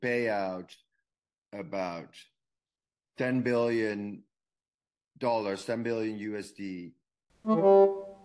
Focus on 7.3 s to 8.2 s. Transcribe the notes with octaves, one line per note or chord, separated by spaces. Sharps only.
A3
E3
G3